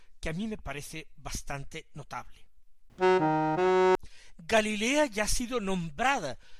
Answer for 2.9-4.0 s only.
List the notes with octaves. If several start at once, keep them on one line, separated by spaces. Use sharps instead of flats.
F#3
D#3
F#3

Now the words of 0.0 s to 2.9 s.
que a mí me parece bastante notable.